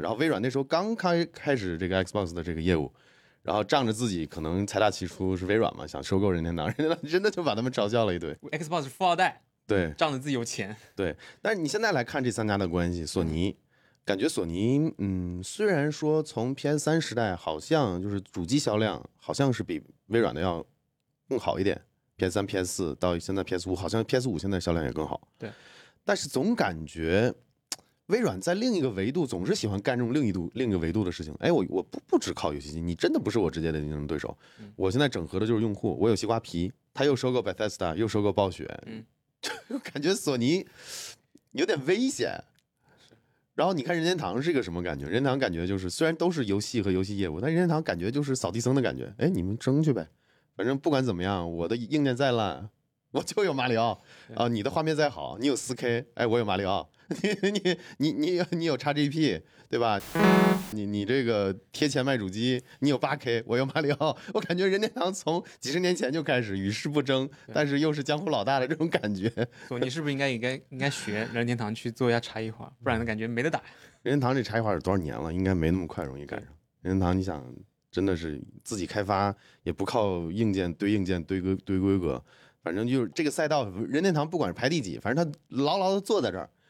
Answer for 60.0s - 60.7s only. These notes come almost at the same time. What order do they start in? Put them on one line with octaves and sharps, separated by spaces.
E3 G#3 F#3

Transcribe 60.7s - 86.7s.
你你这个贴钱卖主机，你有八 K，我有马里奥。我感觉任天堂从几十年前就开始与世不争，但是又是江湖老大的这种感觉。索尼是不是应该应该应该学任天堂去做一下差异化？不然的感觉没得打。任天堂这差异化是多少年了？应该没那么快容易赶上。任天堂，你想，真的是自己开发，也不靠硬件堆硬件堆规堆规格，反正就是这个赛道，任天堂不管是排第几，反正他牢牢的坐在这儿。